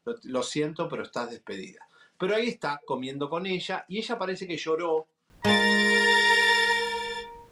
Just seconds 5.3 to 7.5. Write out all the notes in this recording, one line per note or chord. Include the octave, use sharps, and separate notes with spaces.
G#3 F4 A#4 A#5 A6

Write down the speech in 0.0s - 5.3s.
lo, siento, pero estás despedida. Pero ahí está, comiendo con ella, y ella parece que lloró,